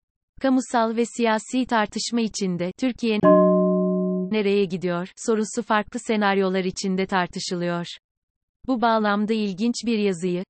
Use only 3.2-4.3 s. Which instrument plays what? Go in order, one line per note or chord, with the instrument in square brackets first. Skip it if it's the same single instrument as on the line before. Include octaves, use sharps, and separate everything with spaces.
[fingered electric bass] F#3 [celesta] D4 D#5 C6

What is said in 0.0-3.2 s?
Kamusal ve siyasi tartışma içinde Türkiye